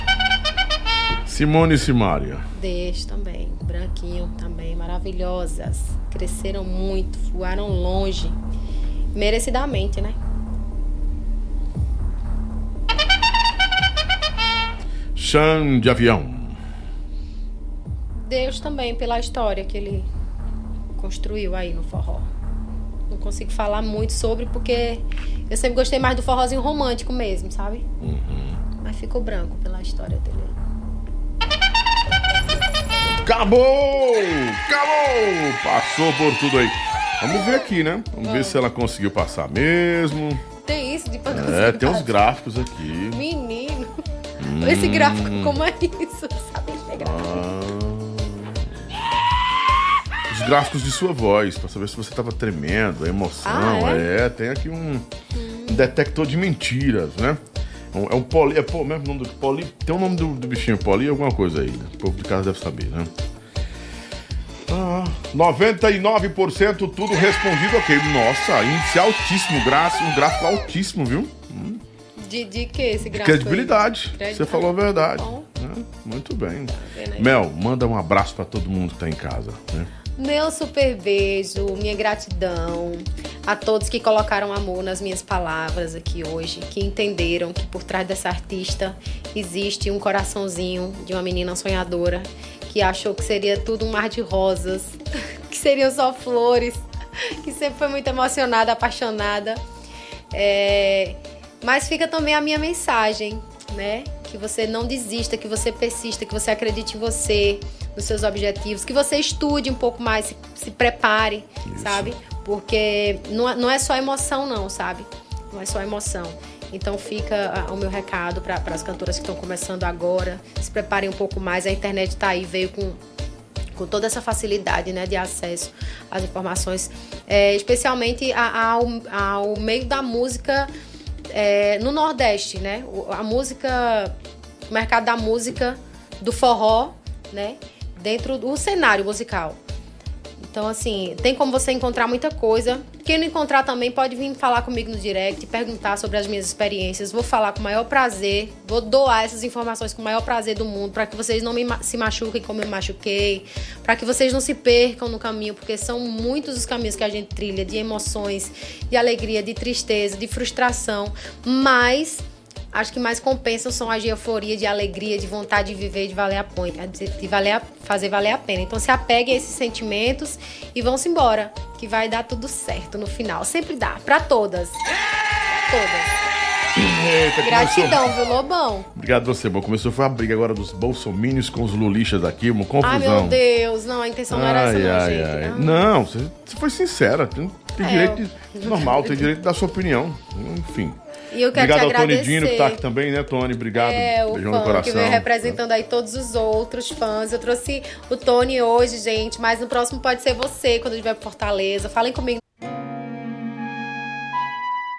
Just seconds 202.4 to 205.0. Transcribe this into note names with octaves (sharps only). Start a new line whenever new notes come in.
C#3 A#3 B3 F4
G#5
B5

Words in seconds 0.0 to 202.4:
Simone e Simária. Deixo também. Branquinho também, maravilhosas. Cresceram muito, voaram longe. Merecidamente, né? Chan de avião. Deus também pela história que ele construiu aí no forró. Não consigo falar muito sobre porque eu sempre gostei mais do forrozinho romântico mesmo, sabe? Mas ficou branco pela história dele. Acabou! Acabou! Passou por tudo aí. Vamos ver aqui, né? Vamos ver se ela conseguiu passar mesmo. Tem isso de É, tem uns gráficos aqui. Menino, esse gráfico, como é isso? Sabe gráfico? Ah, os gráficos de sua voz, pra saber se você tava tremendo, a emoção. Ah, é? tem aqui um, um detector de mentiras, né? Um- É um poli. É pô, mesmo nome do poli. Tem o nome do, do bichinho poli, alguma coisa aí. né? O povo de casa deve saber, né? Ah, 99% tudo respondido ok. Nossa, índice altíssimo, gráfico, um gráfico altíssimo, viu? De, de que esse gráfico? aí? Credibilidade. Você falou a verdade. Bom. né? Muito bem. aí? Mel, manda um abraço pra todo mundo que tá em casa. Né? Meu super beijo, minha gratidão a todos que colocaram amor nas minhas palavras aqui hoje, que entenderam que por trás dessa artista existe um coraçãozinho de uma menina sonhadora que achou que seria tudo um mar de rosas, que seriam só flores, que sempre foi muito emocionada, apaixonada. É, Mas fica também a minha mensagem, né? Que você não desista, que você persista, que você acredite em você, nos seus objetivos, que você estude um pouco mais, se, se prepare, sabe? Porque não, é- não é só emoção, não, sabe? Não é só emoção. Então fica ah, o meu recado para as cantoras que estão começando agora. Se preparem um pouco mais. A internet tá aí, veio com com toda essa facilidade né, de acesso às informações, é, especialmente a- ao, ao meio da música é, no Nordeste, né? A música, o mercado da música, do forró, né? Dentro do cenário musical. Então, assim, tem como você encontrar muita coisa. Quem não encontrar também pode vir falar comigo no direct, perguntar sobre as minhas experiências. Vou falar com o maior prazer, vou doar essas informações com o maior prazer do mundo, para que vocês não me se machuquem como eu machuquei, para que vocês não se percam no caminho, porque são muitos os caminhos que a gente trilha de emoções, de alegria, de tristeza, de frustração, mas acho que mais compensam são as de euforia, de alegria, de vontade de viver, de valer a pena, de valer a- fazer valer a pena. Então se apeguem a esses sentimentos e vão-se embora, que vai dar tudo certo no final. Sempre dá, pra todas. Todas. Eita, Gratidão, viu, Lobão? Obrigado você, bom. Começou foi a briga agora dos bolsomínios com os lulixas aqui, uma confusão. Ai, meu Deus. Não, a intenção não era essa, ai, não, ai, gente. ai. Não, você, você foi sincera. Tem, tem É, direito eu- de, normal, tem direito da sua opinião. Enfim. E eu quero Obrigado te ao Tony. Dino, que tá aqui também, né, Tony? Obrigado. É, o Beijão no fã que coração. veio representando aí todos os outros fãs. Eu trouxe o Tony hoje, gente, mas no próximo pode ser você, quando eu estiver por Fortaleza. Falem comigo